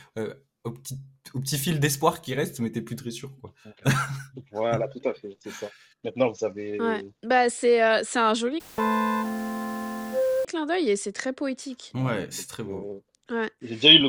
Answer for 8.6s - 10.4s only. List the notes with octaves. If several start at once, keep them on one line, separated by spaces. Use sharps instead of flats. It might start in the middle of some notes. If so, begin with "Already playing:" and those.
A3 B4 C5 A5
C4 F4
C5